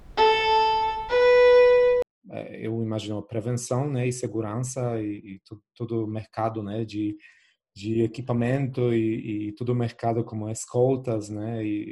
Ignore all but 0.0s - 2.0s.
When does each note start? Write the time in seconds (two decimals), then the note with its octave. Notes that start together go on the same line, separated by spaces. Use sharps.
0.17 A4
1.09 B4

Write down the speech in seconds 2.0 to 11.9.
É, eu imagino prevenção, né, e segurança e, e todo o mercado, né, de de equipamento e, e todo o mercado como escoltas, né,